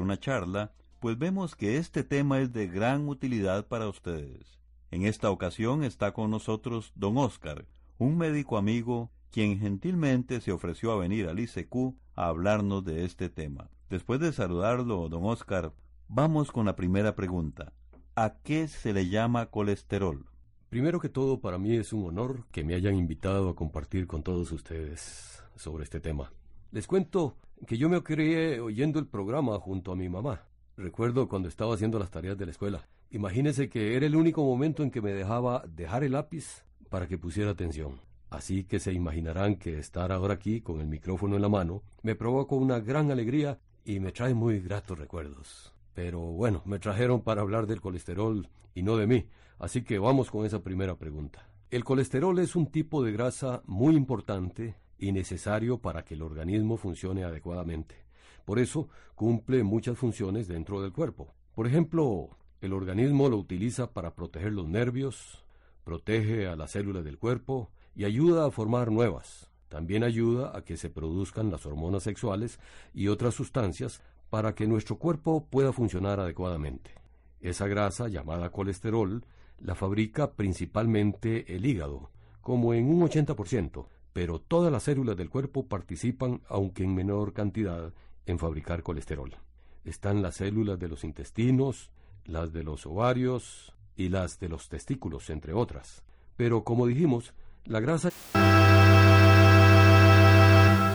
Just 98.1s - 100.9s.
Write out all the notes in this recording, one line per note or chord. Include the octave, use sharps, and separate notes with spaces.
G2 E4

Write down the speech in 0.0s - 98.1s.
una charla, pues vemos que este tema es de gran utilidad para ustedes. En esta ocasión está con nosotros don Oscar, un médico amigo quien gentilmente se ofreció a venir al ICQ a hablarnos de este tema. Después de saludarlo, don Oscar, vamos con la primera pregunta. ¿A qué se le llama colesterol? Primero que todo, para mí es un honor que me hayan invitado a compartir con todos ustedes sobre este tema. Les cuento que yo me crié oyendo el programa junto a mi mamá. Recuerdo cuando estaba haciendo las tareas de la escuela. Imagínense que era el único momento en que me dejaba dejar el lápiz para que pusiera atención. Así que se imaginarán que estar ahora aquí con el micrófono en la mano me provoca una gran alegría y me trae muy gratos recuerdos. Pero bueno, me trajeron para hablar del colesterol y no de mí, así que vamos con esa primera pregunta. El colesterol es un tipo de grasa muy importante y necesario para que el organismo funcione adecuadamente. Por eso cumple muchas funciones dentro del cuerpo. Por ejemplo, el organismo lo utiliza para proteger los nervios, protege a las células del cuerpo y ayuda a formar nuevas. También ayuda a que se produzcan las hormonas sexuales y otras sustancias para que nuestro cuerpo pueda funcionar adecuadamente. Esa grasa, llamada colesterol, la fabrica principalmente el hígado, como en un 80%, pero todas las células del cuerpo participan, aunque en menor cantidad, en fabricar colesterol. Están las células de los intestinos, las de los ovarios y las de los testículos, entre otras. Pero como dijimos, la grasa